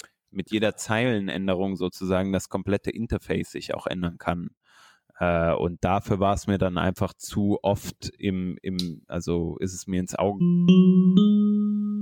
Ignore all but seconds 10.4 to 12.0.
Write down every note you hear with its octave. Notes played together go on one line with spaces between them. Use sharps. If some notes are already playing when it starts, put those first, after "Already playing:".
Already playing: F3
F#3
G#3